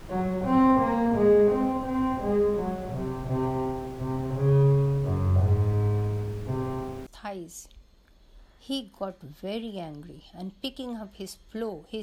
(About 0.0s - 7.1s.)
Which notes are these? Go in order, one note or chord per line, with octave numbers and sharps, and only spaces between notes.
F#3
C4
A#3
G#3
C4
C4
G#3
F#3
C3
C3
C3
C#3
F#2
G#2
C3